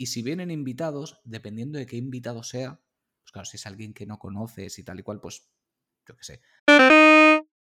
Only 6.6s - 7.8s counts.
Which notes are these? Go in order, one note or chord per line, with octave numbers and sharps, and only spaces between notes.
D4
C4
D#4